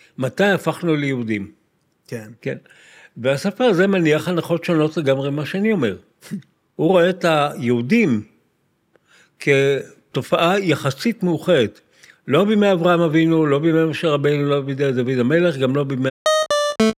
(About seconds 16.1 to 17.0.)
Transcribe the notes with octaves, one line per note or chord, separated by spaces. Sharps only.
D#5
D5
A3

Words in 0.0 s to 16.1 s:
מתי הפכנו ליהודים? כן. כן. והספר הזה מניח הנחות שונות לגמרי ממה שאני אומר. הוא רואה את היהודים כתופעה יחסית מאוחרת. לא בימי אברהם אבינו, לא בימי משה רבינו, לא בידי דוד המלך, גם לא בימי